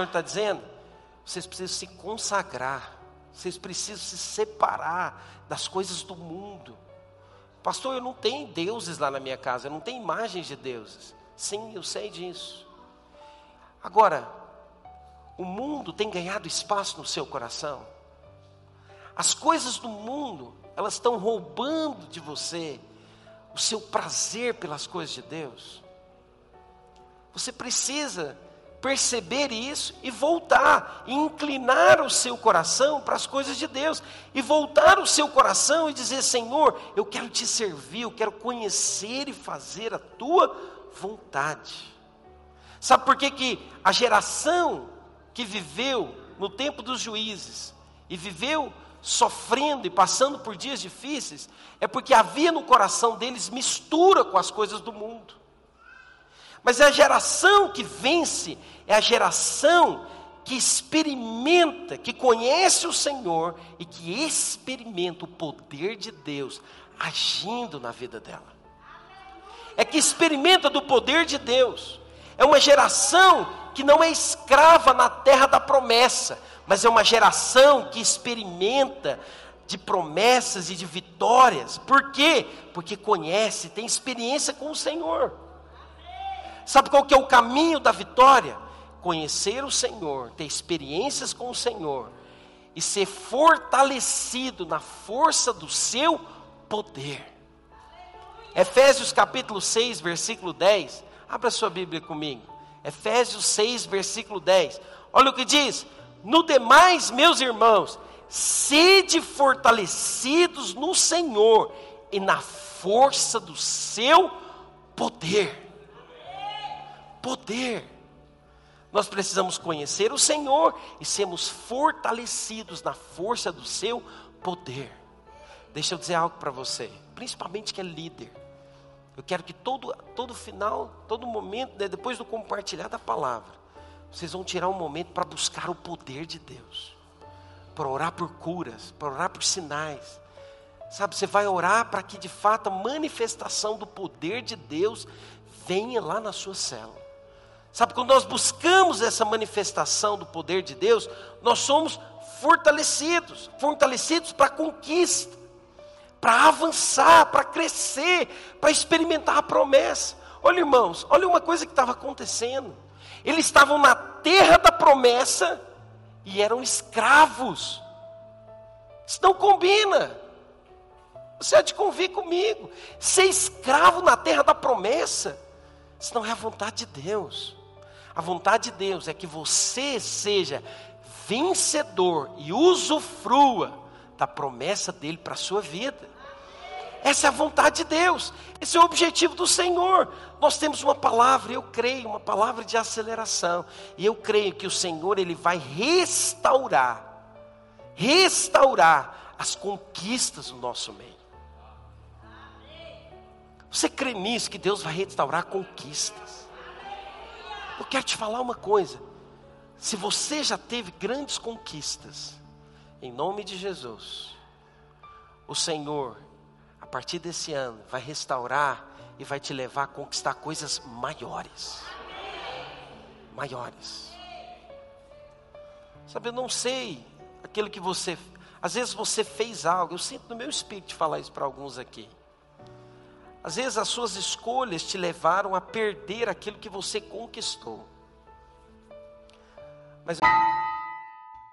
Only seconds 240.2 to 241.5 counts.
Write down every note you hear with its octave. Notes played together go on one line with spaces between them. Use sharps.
A5 B5 D#6 A#6 B6